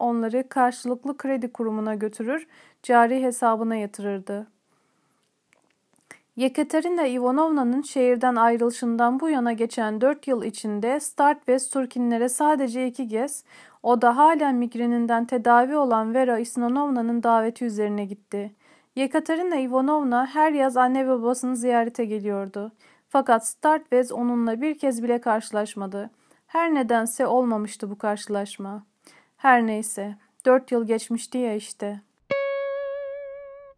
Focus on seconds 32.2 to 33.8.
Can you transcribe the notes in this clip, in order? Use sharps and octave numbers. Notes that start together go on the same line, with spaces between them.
C#5